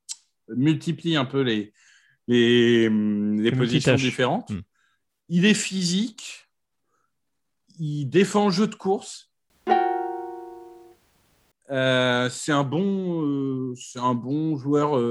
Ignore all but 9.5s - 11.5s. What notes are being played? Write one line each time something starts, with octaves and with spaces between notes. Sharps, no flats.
F4 F#4 A#4 G5